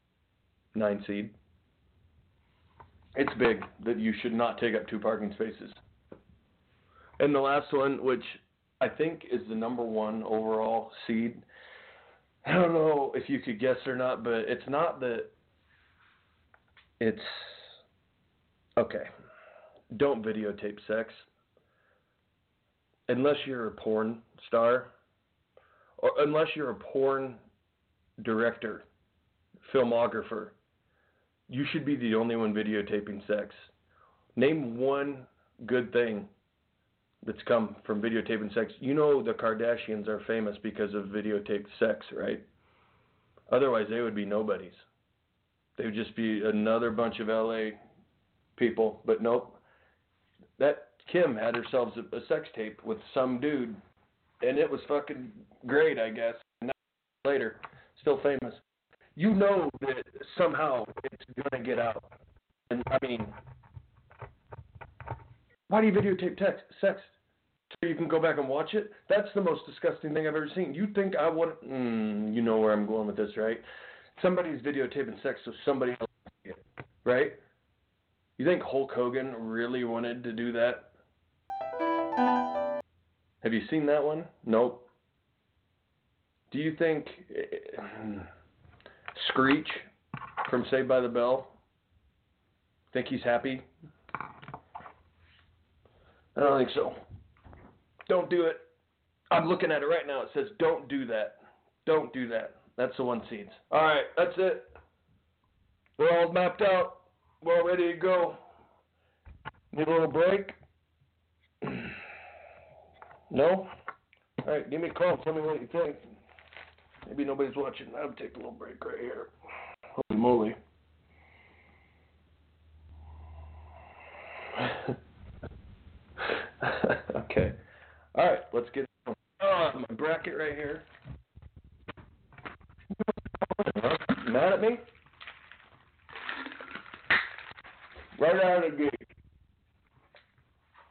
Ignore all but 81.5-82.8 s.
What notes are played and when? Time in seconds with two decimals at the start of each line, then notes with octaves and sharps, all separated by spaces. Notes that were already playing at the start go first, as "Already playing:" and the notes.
Already playing: G5
81.61 E5
81.73 B4
81.80 E4 D5
81.98 E5
82.12 A5
82.17 B3 G5
82.27 A5
82.36 G5
82.55 D5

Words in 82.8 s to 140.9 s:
Have you seen that one? Nope. Do you think uh, Screech from Saved by the Bell? Think he's happy? I don't think so. Don't do it. I'm looking at it right now. It says, don't do that. Don't do that. That's the one seeds. All right, that's it. We're all mapped out. We're all ready to go. Need a little break? no? All right, give me a call. Tell me what you think. Maybe nobody's watching. I'll take a little break right here. Holy moly. okay. All right, let's get oh, my bracket right here. Mad at me? Right out of the gate.